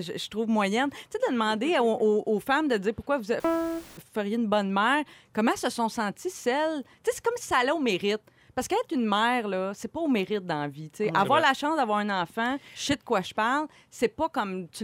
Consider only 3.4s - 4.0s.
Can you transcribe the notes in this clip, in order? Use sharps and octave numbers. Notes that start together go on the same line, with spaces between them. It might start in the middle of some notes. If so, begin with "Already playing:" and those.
E4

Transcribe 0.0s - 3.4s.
je, je trouve moyenne. Tu sais, de demander aux, aux- aux femmes de dire pourquoi vous